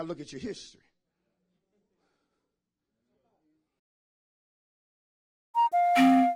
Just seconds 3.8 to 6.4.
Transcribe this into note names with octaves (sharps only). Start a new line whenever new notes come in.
A#5
F5
C4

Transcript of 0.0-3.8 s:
to look at your history.